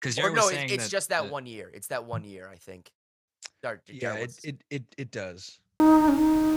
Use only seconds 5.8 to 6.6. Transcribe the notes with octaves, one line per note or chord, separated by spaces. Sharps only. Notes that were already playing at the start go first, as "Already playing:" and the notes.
Already playing: D#4
C#4
D#4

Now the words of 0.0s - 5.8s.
or Jared no, was it's, saying it's just that the- one year. It's that one year, I think. Yeah it, it it it does